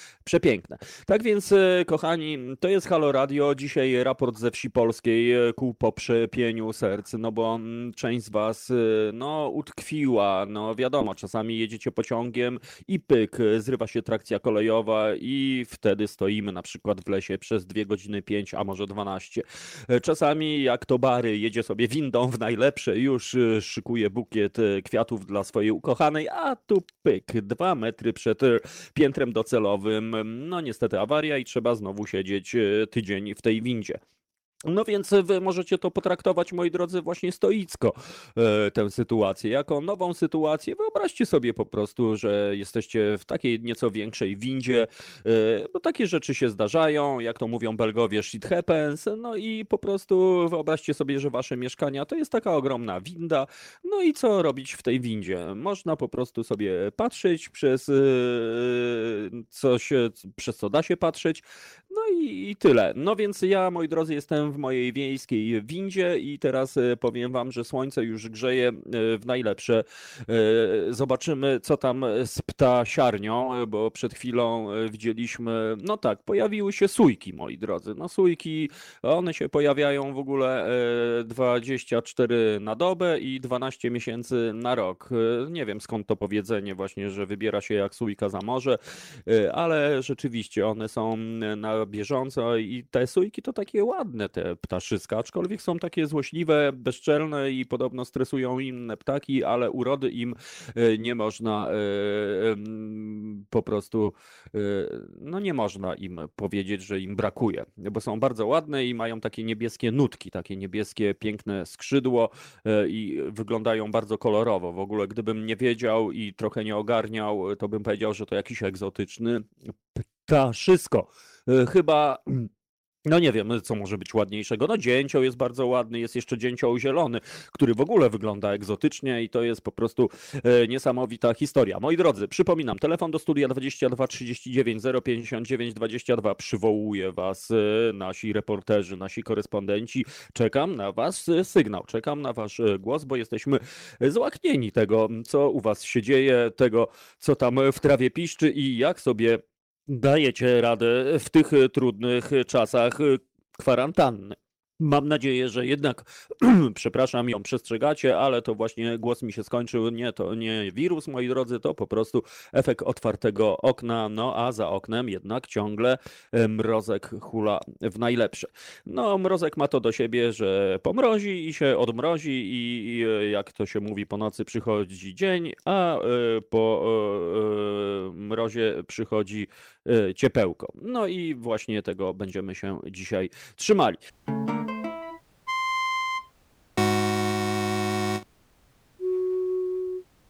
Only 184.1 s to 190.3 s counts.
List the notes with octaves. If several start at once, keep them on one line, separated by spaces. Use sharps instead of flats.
C#3 A3
D3 A#3 A#4
C5
E4
B5
C6
G#2 F#4
F#4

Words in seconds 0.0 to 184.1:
przepiękne. Tak więc, e, kochani, to jest Halo Radio. Dzisiaj raport ze wsi polskiej ku poprzepieniu serc, no bo część z was, no, utkwiła, no wiadomo, czasami jedziecie pociągiem i pyk, zrywa się trakcja kolejowa i wtedy stoimy na przykład w lesie przez dwie godziny pięć, a może dwanaście. Czasami jak to bary jedzie sobie windą w najlepsze, już y, szykuje bukiet y, kwiatów dla swojej ukochanej, a tu pyk, dwa metry przed y, piętrem docelowym. No niestety awaria i trzeba znowu siedzieć tydzień w tej windzie. No więc wy możecie to potraktować, moi drodzy, właśnie stoicko, e, tę sytuację, jako nową sytuację. Wyobraźcie sobie po prostu, że jesteście w takiej nieco większej windzie, e, bo takie rzeczy się zdarzają, jak to mówią Belgowie, shit happens, no i po prostu wyobraźcie sobie, że wasze mieszkania to jest taka ogromna winda, no i co robić w tej windzie? Można po prostu sobie patrzeć przez e, coś, przez co da się patrzeć, no i, i tyle. No więc ja, moi drodzy, jestem w mojej wiejskiej windzie i teraz e, powiem wam, że słońce już grzeje e, w najlepsze. E, zobaczymy, co tam z ptasiarnią, bo przed chwilą widzieliśmy, no tak, pojawiły się sójki, moi drodzy. No sójki, one się pojawiają w ogóle 24 na dobę i 12 miesięcy na rok. Nie wiem skąd to powiedzenie właśnie, że wybiera się jak sójka za morze, ale rzeczywiście one są na bieżąco i te sójki to takie ładne, te ptaszyska, aczkolwiek są takie złośliwe, bezczelne i podobno stresują inne ptaki, ale urody im e, nie można e, po prostu, e, no nie można im powiedzieć, że im brakuje, bo są bardzo ładne i mają takie niebieskie nutki, takie niebieskie, piękne skrzydło i wyglądają bardzo kolorowo. W ogóle gdybym nie wiedział i trochę nie ogarniał, to bym powiedział, że to jakiś egzotyczny ptaszysko. Chyba no nie wiem, co może być ładniejszego. No dzięcioł jest bardzo ładny, jest jeszcze dzięcioł zielony, który w ogóle wygląda egzotycznie i to jest po prostu e, niesamowita historia. Moi drodzy, przypominam, telefon do studia 22 39 059 22 przywołuje was e, nasi reporterzy, nasi korespondenci. Czekam na was e, sygnał, czekam na wasz e, głos, bo jesteśmy złaknieni tego, co u was się dzieje, tego, co tam w trawie piszczy i jak sobie dajecie radę w tych trudnych czasach kwarantanny. Mam nadzieję, że jednak, przepraszam, ją przestrzegacie, ale to właśnie głos mi się skończył. Nie, to nie wirus, moi drodzy, to po prostu efekt otwartego okna, no a za oknem jednak ciągle e, mrozek hula w najlepsze. No, mrozek ma to do siebie, że pomrozi i się odmrozi i, e, jak to się mówi, po nocy przychodzi dzień, a y, po mrozie przychodzi ciepełko. No i właśnie tego będziemy się dzisiaj trzymali.